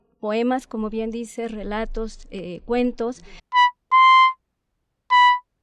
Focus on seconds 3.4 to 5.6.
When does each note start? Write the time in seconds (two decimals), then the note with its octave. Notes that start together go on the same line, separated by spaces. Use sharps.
3.54 B5
3.93 C6
5.11 B5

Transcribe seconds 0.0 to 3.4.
poemas, como bien dice, relatos, eh, cuentos,